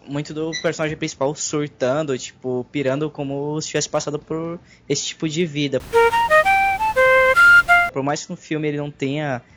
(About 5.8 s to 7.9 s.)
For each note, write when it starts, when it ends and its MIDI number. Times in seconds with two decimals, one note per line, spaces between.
5.94 6.10 70
6.11 6.29 82
6.30 6.43 75
6.45 6.78 79
6.79 6.91 81
6.96 7.32 72
7.35 7.60 89
7.68 7.84 77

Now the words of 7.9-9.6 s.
Por mais que no filme ele não tenha